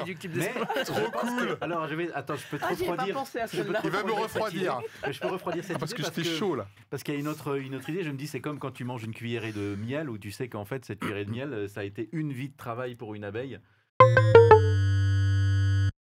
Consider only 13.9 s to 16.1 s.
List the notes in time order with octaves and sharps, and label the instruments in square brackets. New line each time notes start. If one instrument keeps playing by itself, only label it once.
[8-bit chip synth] A#2 [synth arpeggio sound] C5
[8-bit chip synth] A2 [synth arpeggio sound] C5
[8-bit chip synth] G#2 [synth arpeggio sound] A#4
[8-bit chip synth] G2 [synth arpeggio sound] A4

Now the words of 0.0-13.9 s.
déductible des Mais trop cool. Alors je vais attends, je peux te Ah, pas refroidir. pensé à je peux te celle-là. Il va me refroidir Je peux refroidir cette Parce que idée j'étais chaud là. Parce qu'il y a une autre, une autre idée, je me dis, c'est comme quand tu manges une cuillerée de miel, où tu sais qu'en fait, cette cuillerée de miel, ça a été une vie de travail pour une abeille.